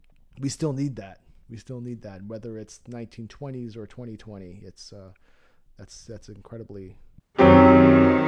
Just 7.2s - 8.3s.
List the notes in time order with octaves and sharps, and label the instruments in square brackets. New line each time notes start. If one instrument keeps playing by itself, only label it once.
[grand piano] F#2 F#3 C4 G4 [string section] D#3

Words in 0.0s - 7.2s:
we still need that. We still need that whether it's 1920s or 2020. It's uh that's that's incredibly